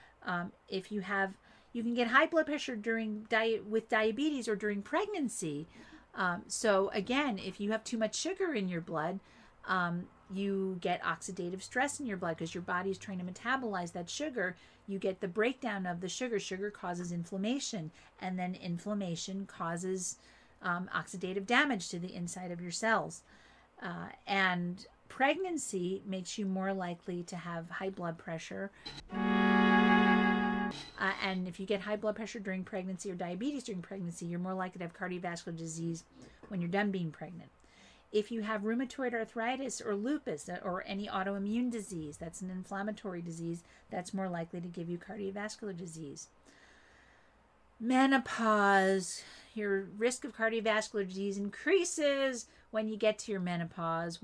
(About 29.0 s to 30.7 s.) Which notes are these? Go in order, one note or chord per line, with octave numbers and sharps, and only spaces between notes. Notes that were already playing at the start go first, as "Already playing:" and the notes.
G3 A#3 F#4 G#4